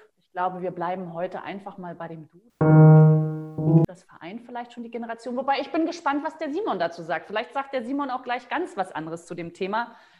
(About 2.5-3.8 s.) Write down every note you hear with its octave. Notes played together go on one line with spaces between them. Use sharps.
D#3
D#3
E3